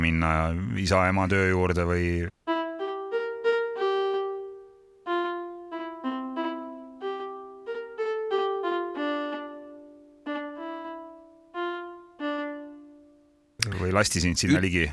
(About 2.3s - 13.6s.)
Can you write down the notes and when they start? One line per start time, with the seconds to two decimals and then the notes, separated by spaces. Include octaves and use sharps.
2.47 E4
2.79 G4
3.12 A#4
3.44 A#4
3.77 G4
5.07 F4
5.72 E4
6.04 C4
6.36 E4
7.02 G4
7.67 A#4
7.98 A4
8.31 G4
8.64 F4
8.95 D4
10.26 D4
10.58 E4
11.55 F4
12.20 D4